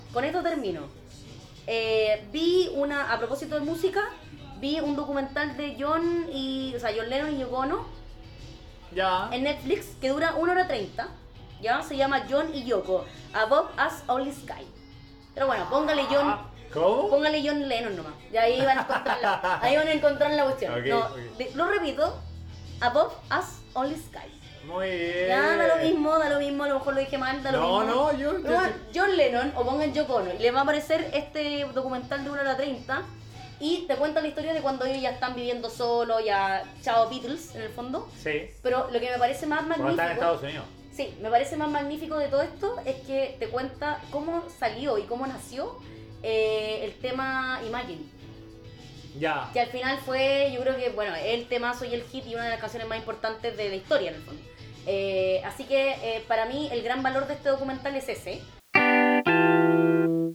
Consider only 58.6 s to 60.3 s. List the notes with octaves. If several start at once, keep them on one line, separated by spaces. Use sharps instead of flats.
B3 D4 G4
E3 F4 G4 A5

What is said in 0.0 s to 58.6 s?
Con esto termino. Eh, vi una, a propósito de música, vi un documental de John y, o sea, John Lennon y Yoko Ya. en Netflix que dura 1 hora 30. Ya, se llama John y Yoko, Above Us Only Sky. Pero bueno, póngale John, Ah, ¿Cómo? póngale John Lennon nomás. Y ahí van a encontrar la, ahí van a encontrar la cuestión. Ok, No, de- lo repito, Above Us Only Sky. Muy bien. Ya, da lo mismo, da lo mismo, a lo mejor lo dije mal, da lo No, mismo. no, yo- yo- Pongan John Lennon o pongan Yoko Ono y les va a aparecer este documental de 1 hora 30 y te cuenta la historia de cuando ellos ya están viviendo solo, ya chao Beatles en el fondo. Sí. Pero lo que me parece más magnífico... está en Estados Unidos. Sí, me parece más magnífico de todo esto es que te cuenta cómo salió y cómo nació eh, el tema Imagine. Ya. Que al final fue, yo creo que, bueno, el temazo y el hit y una de las canciones más importantes de la historia en el fondo. Eh, así que eh, para mí el gran valor de este documental es ese.